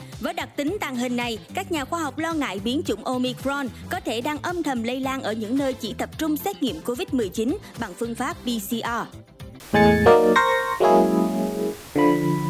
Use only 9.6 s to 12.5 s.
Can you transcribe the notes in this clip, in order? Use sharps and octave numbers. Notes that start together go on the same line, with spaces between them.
E2 A2 G#3 G#5 A6 C#7
F#3 A#3 D#4 A#4 D5
A#4 C5 C#6 A#6
F#3 G#3 A#3 C#4 E4 G#4
D3 F3 B5